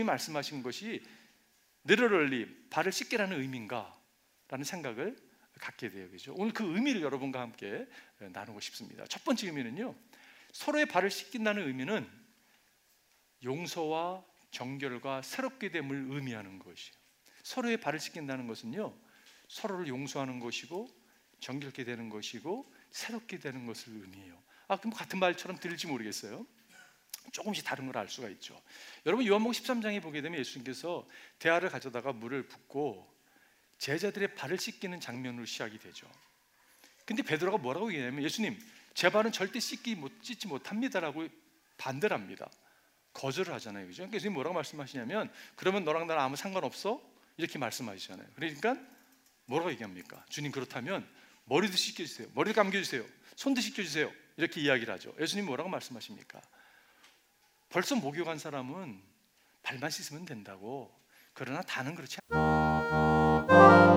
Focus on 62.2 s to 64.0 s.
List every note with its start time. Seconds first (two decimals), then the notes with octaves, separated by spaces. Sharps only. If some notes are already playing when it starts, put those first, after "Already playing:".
62.31 D#2 D#3 A#4
62.90 D#2 D#3
63.49 G2 F3 C5
63.59 G4
63.68 A#4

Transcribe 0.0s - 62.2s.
말씀하신 것이 literally 발을 씻기라는 의미인가? 라는 생각을 갖게 돼요. 그죠? 오늘 그 의미를 여러분과 함께 나누고 싶습니다. 첫 번째 의미는요. 서로의 발을 씻긴다는 의미는 용서와 정결과 새롭게 됨을 의미하는 것이에요. 서로의 발을 씻긴다는 것은요. 서로를 용서하는 것이고 정결케 되는 것이고 새롭게 되는 것을 의미해요. 아, 그럼 같은 말처럼 들릴지 모르겠어요. 조금씩 다른 걸알 수가 있죠. 여러분 요한복음 13장에 보게 되면 예수님께서 대화를 가져다가 물을 붓고 제자들의 발을 씻기는 장면으로 시작이 되죠. 근데 베드로가 뭐라고 얘기하냐면 예수님 제 발은 절대 씻기 못 씻지 못합니다라고 반대를 합니다. 거절을 하잖아요. 그죠? 그래서 뭐라고 말씀하시냐면 그러면 너랑 나랑 아무 상관없어? 이렇게 말씀하시잖아요. 그러니까 뭐라고 얘기합니까? 주님 그렇다면 머리도 씻겨주세요. 머리도 감겨주세요. 손도 씻겨주세요. 이렇게 이야기를 하죠. 예수님 뭐라고 말씀하십니까? 벌써 목욕한 사람은 발만 씻으면 된다고. 그러나 다는 그렇지